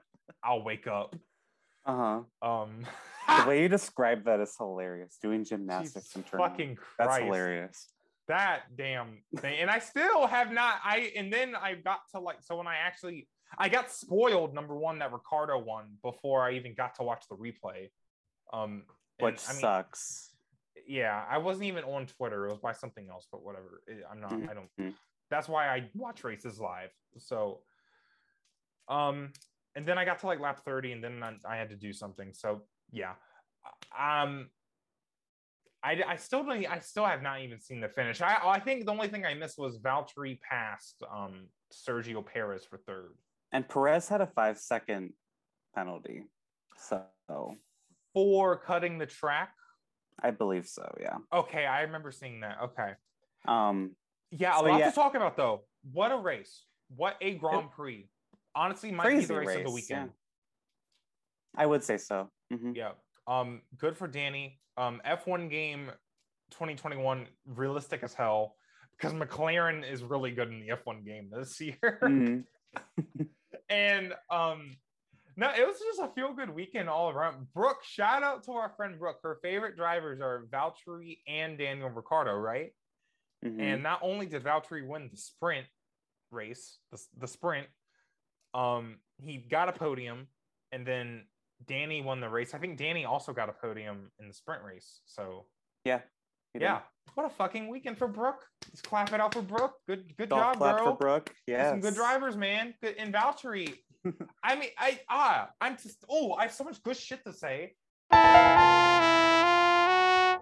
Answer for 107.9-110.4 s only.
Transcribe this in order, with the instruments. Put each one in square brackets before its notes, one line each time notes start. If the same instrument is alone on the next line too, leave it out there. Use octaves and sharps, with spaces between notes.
[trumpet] E4 [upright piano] A5
[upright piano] A5
F5
G#5
[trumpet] F4 [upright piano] A5
[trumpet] E4
F4
F#4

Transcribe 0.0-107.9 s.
i'll wake up Uh huh. um The way you describe that is hilarious. Doing gymnastics Jesus and turn. fucking Christ. That's hilarious. that damn thing and i still have not i and then i got to like so when i actually i got spoiled number one that ricciardo won before i even got to watch the replay um and, Which I mean, sucks. yeah i wasn't even on twitter it was by something else but whatever i'm not i don't that's why i watch races live so um and then i got to like lap 30 and then I, I had to do something so yeah um I, I still don't I still have not even seen the finish. I I think the only thing I missed was Valtteri passed um Sergio Perez for third. And Perez had a five second penalty. So For cutting the track. I believe so, yeah. Okay, I remember seeing that. Okay. Um, Yeah, a So, lot yeah. to talk about though. What a race. What a Grand Prix. Honestly, might be the race, of the race, weekend. I would say so. Mhm. Yeah. Um, good for Danny. Um, F1 game 2021, realistic as hell because McLaren is really good in the F1 game this year. Mhm. and um no, it was just a feel good weekend all around. Brooke, shout out to our friend Brooke. Her favorite drivers are Valtteri and Daniel Ricciardo, right? Mhm. And not only did Valtteri win the sprint race, the, the sprint, um, he got a podium, and then Danny won the race. I think Danny also got a podium in the sprint race. So yeah. did. yeah, what a fucking weekend for Brooke. Let's clap it out for Brooke. Good, good Golf job, clap for Brooke. Yeah. Some good drivers, man. Good and Valtteri. I mean, I ah, I'm just oh, I have so much good shit to say